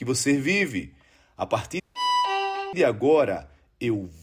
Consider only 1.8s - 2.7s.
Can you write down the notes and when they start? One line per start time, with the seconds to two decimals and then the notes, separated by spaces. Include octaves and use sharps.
1.97 B5
2.28 G4